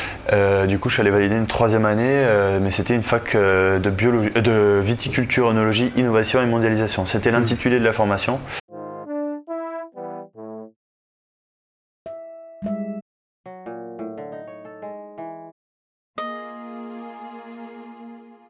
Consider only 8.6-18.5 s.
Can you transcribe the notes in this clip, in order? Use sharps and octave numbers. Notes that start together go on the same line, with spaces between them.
G#2 D#3 F4 C5
D4
E4
E3 G3 B3
A2
E5
G3 G#3 E5
F#3
A#2
A2
D3
D#4
C#5
A4
G#3
E3
A#3 F4 G#4 D#5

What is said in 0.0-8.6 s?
Euh, du coup, je suis allé valider une troisième année, euh, mais c'était une fac euh, de, biologie, de viticulture, œnologie, innovation et mondialisation. C'était l'intitulé de la formation.